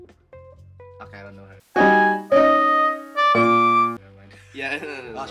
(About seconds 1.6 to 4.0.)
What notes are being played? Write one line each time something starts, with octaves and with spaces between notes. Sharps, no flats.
G3 D#4 F#4 G#5
C#4 D#4 D#5
D5
A#2 D6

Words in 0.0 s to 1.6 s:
Okay, I don't know her.